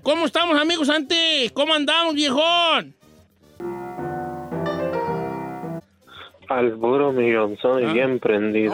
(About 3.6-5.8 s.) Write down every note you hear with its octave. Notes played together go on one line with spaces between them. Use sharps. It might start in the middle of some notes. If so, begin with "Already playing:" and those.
Already playing: C2 A#2 F3
E2 D3 F3
F2 C3 E3
D5
C5
A#4
C2 C3 E3
E3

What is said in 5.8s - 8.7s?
Al puro millonzón y bien prendido.